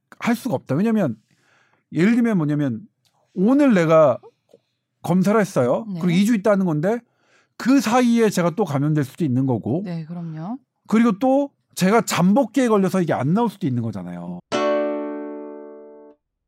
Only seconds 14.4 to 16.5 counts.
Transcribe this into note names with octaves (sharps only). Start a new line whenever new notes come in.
A3 D4 F#4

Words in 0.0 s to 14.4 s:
할 수가 없다. 왜냐하면 예를 들면 뭐냐면 오늘 내가 검사를 했어요. 네. 그리고 2주 있다 하는 건데 그 사이에 제가 또 감염될 수도 있는 거고 네, 그럼요. 그리고 또 제가 잠복기에 걸려서 이게 안 나올 수도 있는 거잖아요.